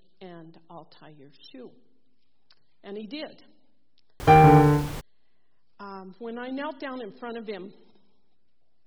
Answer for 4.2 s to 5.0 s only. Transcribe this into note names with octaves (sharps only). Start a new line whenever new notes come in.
D#2 G5
D3